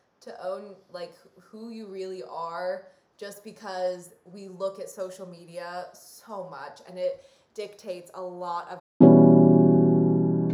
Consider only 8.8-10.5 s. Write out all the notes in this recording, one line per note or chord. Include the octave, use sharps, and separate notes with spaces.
B2 E3 G3 C#4 F#4